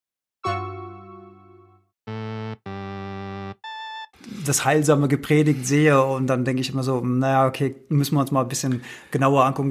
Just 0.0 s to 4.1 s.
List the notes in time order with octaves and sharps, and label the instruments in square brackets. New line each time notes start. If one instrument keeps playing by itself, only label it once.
[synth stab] G2 F4 F#4 C#6 E6
[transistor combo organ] A2
G2
A5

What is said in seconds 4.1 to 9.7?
das Heilsame gepredigt sehe und dann denke ich immer so, naja, okay, müssen wir uns mal ein bisschen genauer angucken.